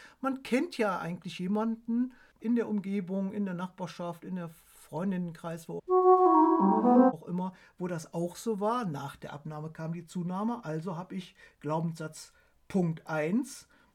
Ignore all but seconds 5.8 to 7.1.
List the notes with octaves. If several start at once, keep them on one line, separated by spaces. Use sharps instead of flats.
F#4
F#4
F#4
E4
D#4
E4
G3
A3
B3
C4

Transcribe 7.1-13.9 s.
auch immer, wo das auch so war. Nach der Abnahme kam die Zunahme. Also habe ich Glaubenssatz Punkt 1,